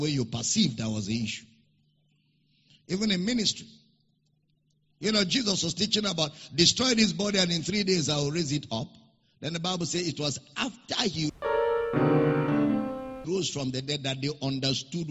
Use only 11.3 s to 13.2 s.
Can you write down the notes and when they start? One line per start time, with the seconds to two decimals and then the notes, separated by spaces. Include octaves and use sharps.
11.42 A4 A#4 C#5 D5
11.93 B2 D3 D#3 C4
12.48 A3 D4
12.70 C4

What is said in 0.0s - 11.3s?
way you perceived that was the issue. Even in ministry. You know, Jesus was teaching about destroy this body and in three days I will raise it up. Then the Bible says it was after he